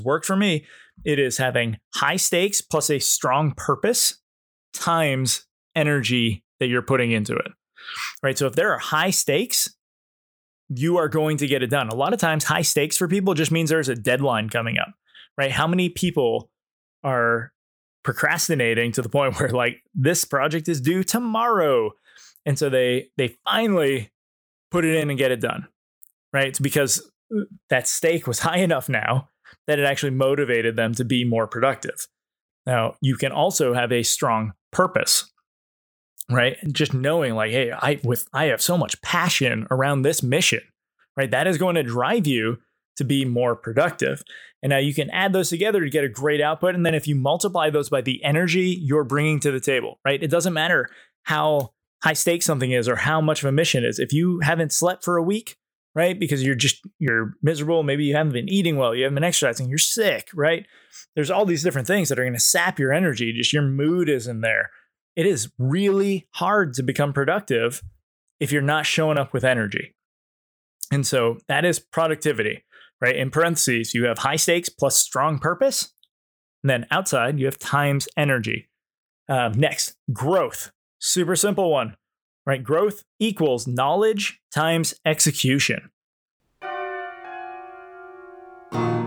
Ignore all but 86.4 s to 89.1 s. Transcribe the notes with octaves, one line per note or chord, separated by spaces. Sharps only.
F4 F#4 D5
G#5
F2 A#2 D#3 F3 F#3 C#6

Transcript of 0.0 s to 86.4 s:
worked for me. It is having high stakes plus a strong purpose times energy that you're putting into it. Right. So if there are high stakes, you are going to get it done. A lot of times, high stakes for people just means there's a deadline coming up, right? How many people are procrastinating to the point where like this project is due tomorrow, and so they they finally put it in and get it done, right? It's because uh, that stake was high enough now that it actually motivated them to be more productive. Now, you can also have a strong purpose right and just knowing like hey i with i have so much passion around this mission right that is going to drive you to be more productive. And now you can add those together to get a great output. And then if you multiply those by the energy you're bringing to the table right? It doesn't matter how high stakes something is or how much of a mission is. If you haven't slept for a week right? Because you're just you're miserable. Maybe you haven't been eating well. You haven't been exercising. You're sick right? There's all these different things that are going to sap your energy. Just your mood isn't there. It is really hard to become productive if you're not showing up with energy. And so that is productivity, right? In parentheses, you have high stakes plus strong purpose. And then outside, you have times energy. Um, next, growth. Super simple one, right? Growth equals knowledge times execution,